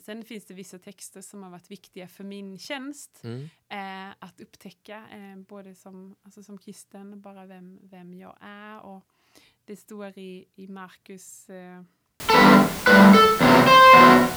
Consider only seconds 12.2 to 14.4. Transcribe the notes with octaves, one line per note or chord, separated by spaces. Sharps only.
A4
E2 D3 G3 B4
A2 G3 B4
A4
E2 C3 F#3
C5
E2 B2 F#3